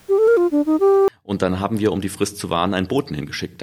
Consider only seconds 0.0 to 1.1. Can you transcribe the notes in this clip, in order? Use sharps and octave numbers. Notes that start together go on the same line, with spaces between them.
G4
A4
A#4
F4
D4
D#4
G4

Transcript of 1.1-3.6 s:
Und dann haben wir, um die Frist zu wahren, einen Boten hingeschickt.